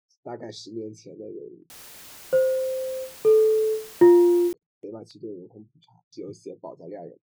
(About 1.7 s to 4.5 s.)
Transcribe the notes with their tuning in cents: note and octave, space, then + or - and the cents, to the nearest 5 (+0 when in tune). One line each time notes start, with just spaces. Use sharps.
C5 -5
A4 -15
F4 +0